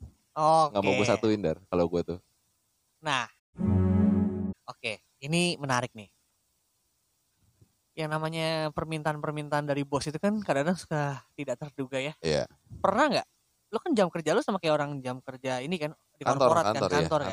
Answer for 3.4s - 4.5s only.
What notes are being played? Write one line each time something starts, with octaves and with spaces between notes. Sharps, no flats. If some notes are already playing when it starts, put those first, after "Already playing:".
F#2 F#3 G#3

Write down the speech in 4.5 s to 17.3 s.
oke. Ini menarik nih. Yang namanya permintaan-permintaan dari bos itu kan kadang-kadang suka tidak terduga ya. Iya. Pernah nggak? Lo kan jam kerja lo sama kayak orang jam kerja ini kan di Kantor, korporat kantor, kan iya, kantor ya.